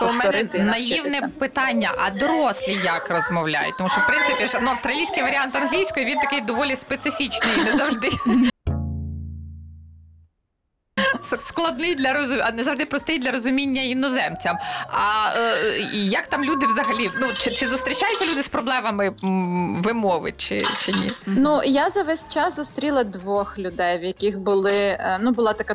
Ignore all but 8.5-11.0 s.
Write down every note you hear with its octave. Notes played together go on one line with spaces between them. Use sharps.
E2 C#3 A3